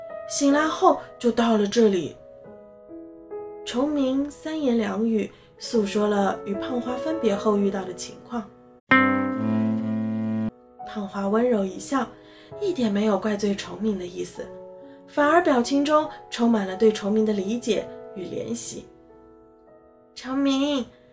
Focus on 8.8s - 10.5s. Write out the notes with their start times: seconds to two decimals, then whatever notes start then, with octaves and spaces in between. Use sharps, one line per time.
8.91 G2 C4
9.38 A2
9.84 A2